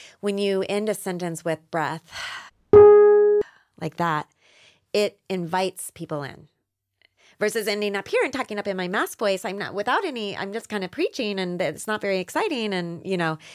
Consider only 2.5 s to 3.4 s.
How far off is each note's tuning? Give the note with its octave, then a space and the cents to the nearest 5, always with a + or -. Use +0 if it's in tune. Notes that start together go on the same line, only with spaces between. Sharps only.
G#4 +0